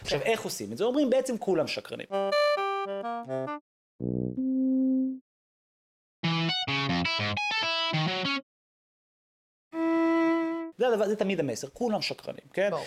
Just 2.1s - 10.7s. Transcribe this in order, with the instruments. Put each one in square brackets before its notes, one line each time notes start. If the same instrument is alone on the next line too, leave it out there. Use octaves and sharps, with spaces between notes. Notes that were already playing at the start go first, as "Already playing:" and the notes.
[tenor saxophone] G3
D5
G4
G3
A#3
C3
D4
[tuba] B1
C4
[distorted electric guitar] E3
F#5
C#3
F2
E4
G#2
G#5
A4
E4
D#3
F#3
C#4
[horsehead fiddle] E4